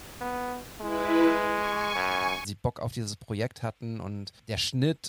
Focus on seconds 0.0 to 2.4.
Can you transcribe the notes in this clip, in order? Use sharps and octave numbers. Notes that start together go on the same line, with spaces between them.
B3
G#3 E4 B4
G#5 C#6
F#2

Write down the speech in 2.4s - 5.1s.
sie Bock auf dieses Projekt hatten. Und der Schnitt